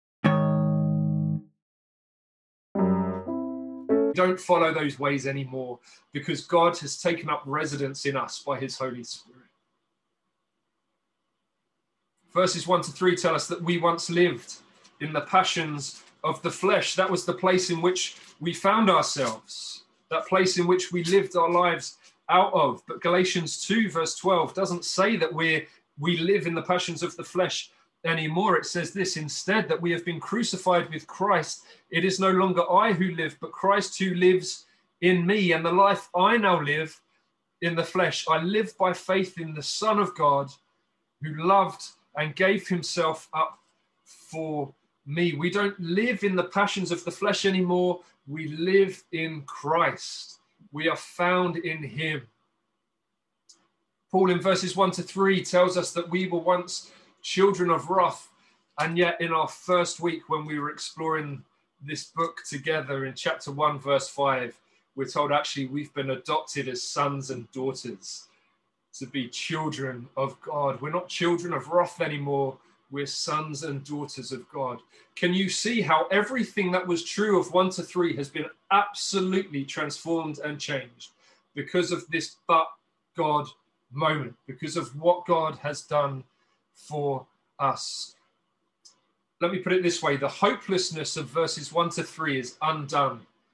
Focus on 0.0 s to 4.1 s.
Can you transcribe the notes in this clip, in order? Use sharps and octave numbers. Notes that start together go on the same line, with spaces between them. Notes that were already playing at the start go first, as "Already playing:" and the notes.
G#2 D#3 C#5
F#2 G3
C4 E4
A3 C#4 A4